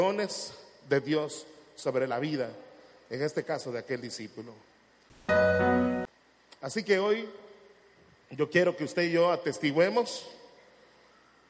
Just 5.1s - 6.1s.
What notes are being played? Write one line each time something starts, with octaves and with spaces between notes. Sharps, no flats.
F#2 B4 D#5
F#3 B3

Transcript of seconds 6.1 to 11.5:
Así que hoy yo quiero que usted y yo atestiguemos,